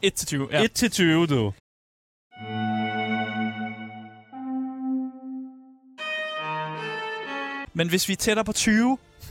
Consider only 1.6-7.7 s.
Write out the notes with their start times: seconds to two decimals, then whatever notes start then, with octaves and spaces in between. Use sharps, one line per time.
2.37 A2 A3 F#5
4.32 C4
5.98 D#5
6.40 D#3
6.77 A4
7.25 C#4